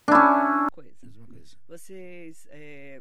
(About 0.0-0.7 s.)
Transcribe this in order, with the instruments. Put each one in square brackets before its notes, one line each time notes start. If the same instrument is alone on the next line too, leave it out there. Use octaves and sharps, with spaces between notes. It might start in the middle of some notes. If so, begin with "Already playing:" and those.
[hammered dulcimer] D4
E4
C#4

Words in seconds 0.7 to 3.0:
coisa. Mesma coisa. Vocês, é,